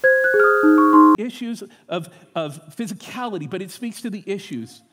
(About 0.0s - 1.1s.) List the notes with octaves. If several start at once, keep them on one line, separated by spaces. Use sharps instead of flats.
C5 G#6
F#6
G#4
F6
D#6
D#4
C#6
D#4 C6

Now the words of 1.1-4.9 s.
issues of, of physicality, but it speaks to the issues